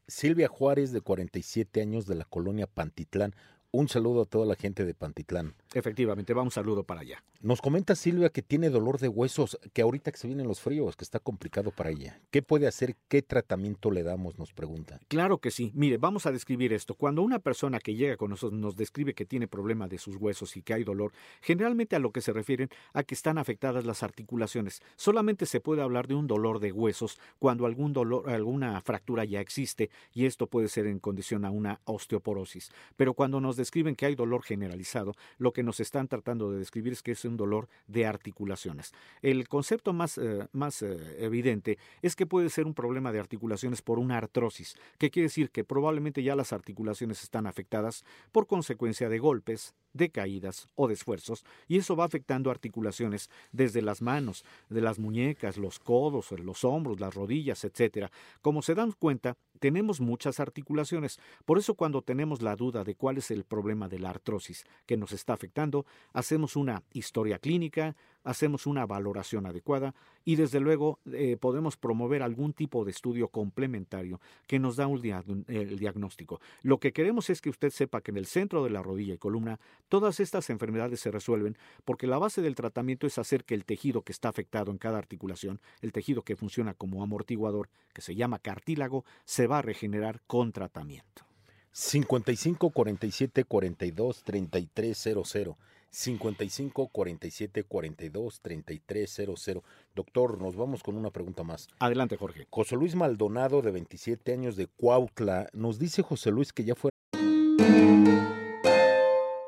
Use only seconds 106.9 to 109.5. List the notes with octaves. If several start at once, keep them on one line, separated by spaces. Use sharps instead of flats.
D#4
A3 B3 D#4
G#2
A4 A#4
C5 D#5 F5 A5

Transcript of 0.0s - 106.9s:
Silvia Juárez, de 47 años, de la colonia Pantitlán. Un saludo a toda la gente de Pantitlán. Efectivamente, va un saludo para allá. Nos comenta Silvia que tiene dolor de huesos, que ahorita que se vienen los fríos, que está complicado para ella. ¿Qué puede hacer? ¿Qué tratamiento le damos? Nos pregunta. Claro que sí. Mire, vamos a describir esto. Cuando una persona que llega con nosotros nos describe que tiene problema de sus huesos y que hay dolor, generalmente a lo que se refieren a que están afectadas las articulaciones. Solamente se puede hablar de un dolor de huesos cuando algún dolor, alguna fractura ya existe y esto puede ser en condición a una osteoporosis. Pero cuando nos describen que hay dolor generalizado, lo que nos están tratando de describir es que es un dolor de articulaciones. El concepto más, eh, más eh, evidente es que puede ser un problema de articulaciones por una artrosis, que quiere decir que probablemente ya las articulaciones están afectadas por consecuencia de golpes, de caídas o de esfuerzos, y eso va afectando articulaciones desde las manos, de las muñecas, los codos, los hombros, las rodillas, etc. Como se dan cuenta, tenemos muchas articulaciones. Por eso cuando tenemos la duda de cuál es el problema de la artrosis que nos está afectando, hacemos una historia clínica, hacemos una valoración adecuada y desde luego eh, podemos promover algún tipo de estudio complementario que nos da el diagnóstico. Lo que queremos es que usted sepa que en el centro de la rodilla y columna todas estas enfermedades se resuelven porque la base del tratamiento es hacer que el tejido que está afectado en cada articulación, el tejido que funciona como amortiguador, que se llama cartílago, se va a regenerar con tratamiento. 55 47 42 3300 55 47 42 3300 Doctor, nos vamos con una pregunta más. Adelante, Jorge. José Luis Maldonado, de 27 años de Cuautla, nos dice José Luis que ya fue